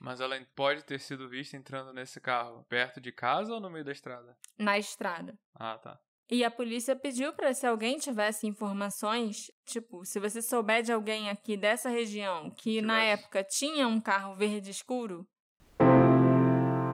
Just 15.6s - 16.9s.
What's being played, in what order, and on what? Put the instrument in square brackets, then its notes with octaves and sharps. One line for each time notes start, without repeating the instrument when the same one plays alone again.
[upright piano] C3 F3 A3 C4 E4